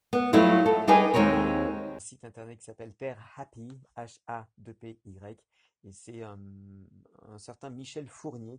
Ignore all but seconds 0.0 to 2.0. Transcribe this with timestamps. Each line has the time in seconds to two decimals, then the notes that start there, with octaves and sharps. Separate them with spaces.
0.13 B3
0.33 F#3 G3 A3 E4 F4
0.66 A4
0.88 G3 D4 D#4 G#4 B4 G#5
1.14 D#2 G#3 C4 A#4 C#5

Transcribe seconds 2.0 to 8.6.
site internet qui s'appelle Terre Happy, H-A-2-P-Y. Et c'est un, un certain Michel Fournier